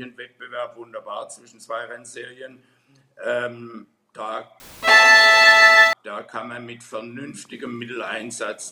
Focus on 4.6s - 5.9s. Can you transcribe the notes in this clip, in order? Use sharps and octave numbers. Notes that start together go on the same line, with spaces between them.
E5 A5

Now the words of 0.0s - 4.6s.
einen Wettbewerb wunderbar zwischen zwei Rennserien. Ähm, da,